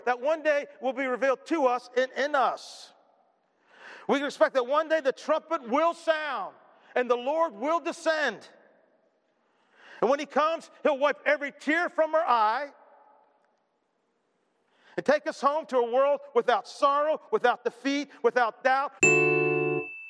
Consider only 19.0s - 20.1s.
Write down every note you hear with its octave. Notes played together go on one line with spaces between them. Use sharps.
D3 F4 F#4 E7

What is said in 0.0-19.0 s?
that one day will be revealed to us in us. We can expect that one day the trumpet will sound and the Lord will descend. And when He comes, He'll wipe every tear from our eye and take us home to a world without sorrow, without defeat, without doubt,